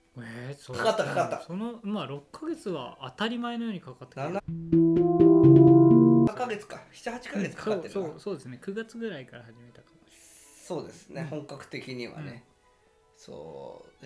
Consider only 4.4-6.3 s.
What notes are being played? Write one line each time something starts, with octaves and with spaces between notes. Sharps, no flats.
E3
E3 E4
E4 F4
E3 E4 G4
C#3 E4
F4
C#3 E4
A#3